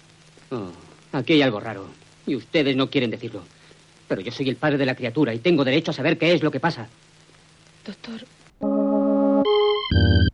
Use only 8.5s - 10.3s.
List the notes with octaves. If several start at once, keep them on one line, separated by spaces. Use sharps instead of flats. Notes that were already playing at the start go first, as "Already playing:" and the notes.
G#3 C#4
G#4 C6
E2 G2 A#2 G6